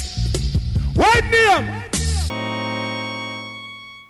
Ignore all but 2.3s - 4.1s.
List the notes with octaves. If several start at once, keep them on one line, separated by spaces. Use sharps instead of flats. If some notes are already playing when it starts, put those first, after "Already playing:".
Already playing: A2 F#3 C4 D#4 C#6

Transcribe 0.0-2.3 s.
What name?